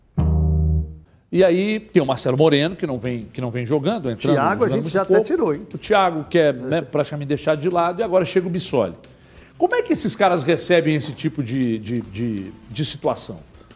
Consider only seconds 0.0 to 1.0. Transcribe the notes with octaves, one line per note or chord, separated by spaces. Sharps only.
D#2 D#3 F#3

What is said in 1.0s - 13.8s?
E aí tem o Marcelo Moreno, que não vem, que não vem jogando, entrando. Thiago a jogando gente muito já até pouco. tirou, hein? O Thiago quer né, praticamente deixar de lado e agora chega o Bissoli. Como é que esses caras recebem esse tipo de, de, de, de situação?